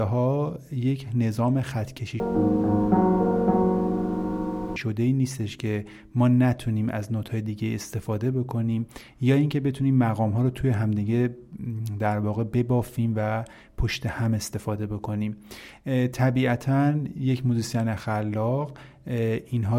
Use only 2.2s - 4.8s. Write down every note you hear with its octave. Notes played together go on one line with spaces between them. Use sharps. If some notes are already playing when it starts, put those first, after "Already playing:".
Already playing: F#3 A#3
G#2
G#2
F#3
A#3
F#3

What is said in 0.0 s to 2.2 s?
ها یک نظام خط کشی